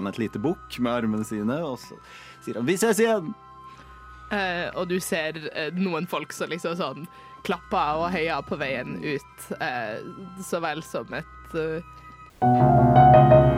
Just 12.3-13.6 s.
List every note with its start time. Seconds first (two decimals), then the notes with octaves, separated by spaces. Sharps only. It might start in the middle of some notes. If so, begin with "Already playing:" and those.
12.42 B2 F#5
12.60 C#2
12.69 F5
12.78 B2
12.96 C#2 F#5
13.14 C#2 D#5
13.31 C#2 D#5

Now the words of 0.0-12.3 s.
han et lite bukk med armene sine, og så sier han 'Vi ses igjen'! Uh, og du ser uh, noen folk som liksom sånn klapper og heier på veien ut, uh, så vel som et